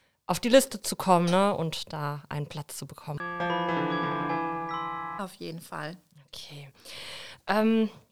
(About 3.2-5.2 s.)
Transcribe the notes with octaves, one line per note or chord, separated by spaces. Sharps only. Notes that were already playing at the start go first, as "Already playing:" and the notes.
Already playing: F3 D6 G#6
F3
E3 B5
E3
D3
D6 G#6
D3
E3
D3
E3 G#5
C6 E6 B6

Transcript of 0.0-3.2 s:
auf die Liste zu kommen ne? und da einen Platz zu bekommen.